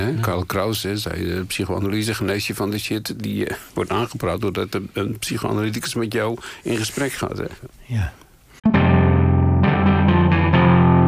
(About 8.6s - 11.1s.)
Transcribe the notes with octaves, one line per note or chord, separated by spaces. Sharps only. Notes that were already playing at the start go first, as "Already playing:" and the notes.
A3
F2 C3 G3
F2 D3 G3
G3
F3
E3
F2 C3 F3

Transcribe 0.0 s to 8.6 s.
Hè? Ja. Karl Kraus hè, zei, de psychoanalyse genees je van de shit... die uh, wordt aangepraat doordat een, een psychoanalyticus met jou in gesprek gaat. Hè. Ja.